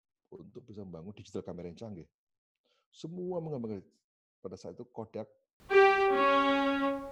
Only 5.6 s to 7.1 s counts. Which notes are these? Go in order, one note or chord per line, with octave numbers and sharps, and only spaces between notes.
G4
C#4